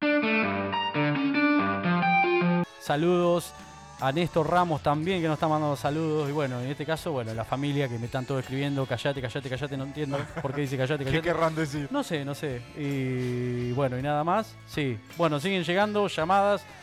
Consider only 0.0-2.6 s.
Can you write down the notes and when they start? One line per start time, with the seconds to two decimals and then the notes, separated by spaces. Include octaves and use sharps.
0.03 D4
0.23 A3
0.43 G2
0.74 A#5
0.95 D3
1.16 C#4
1.35 D4
1.59 G2
1.84 F3
2.02 G5
2.24 F4
2.41 F3